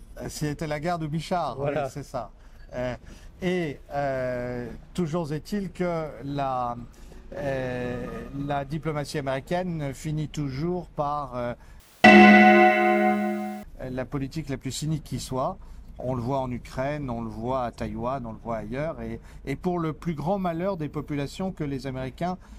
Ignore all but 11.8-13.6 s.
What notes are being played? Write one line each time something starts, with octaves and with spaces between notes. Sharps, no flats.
G#3 F4 F#5 B6 E7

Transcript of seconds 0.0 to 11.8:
c'était la gare de Bichard, Voilà. oui, c'est ça. Euh, et euh, toujours est-il que la, euh, la diplomatie américaine finit toujours par euh,